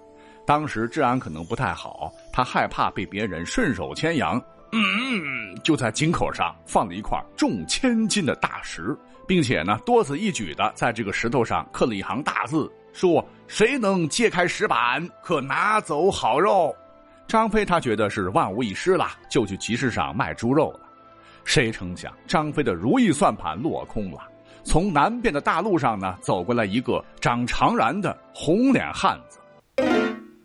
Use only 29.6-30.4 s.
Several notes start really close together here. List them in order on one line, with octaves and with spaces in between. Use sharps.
C4 D#4 B3 F4 A3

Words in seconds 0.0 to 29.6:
当时治安可能不太好，他害怕被别人顺手牵羊。嗯，就在井口上放了一块重千斤的大石，并且呢，多此一举的在这个石头上刻了一行大字，说：“谁能揭开石板，可拿走好肉。”张飞他觉得是万无一失了，就去集市上卖猪肉了。谁成想，张飞的如意算盘落空了。从南边的大路上呢，走过来一个长长髯的红脸汉子，